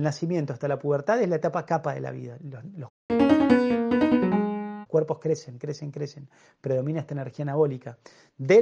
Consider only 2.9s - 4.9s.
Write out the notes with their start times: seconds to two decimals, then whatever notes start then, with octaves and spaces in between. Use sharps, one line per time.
3.10 A#3
3.19 C#4
3.29 D#4
3.40 C#4
3.50 B3
3.70 A#3
3.91 B3
4.01 D#4
4.12 B3
4.22 F#3
4.32 G#3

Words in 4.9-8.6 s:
cuerpos crecen, crecen, crecen. Predomina esta energía anabólica. De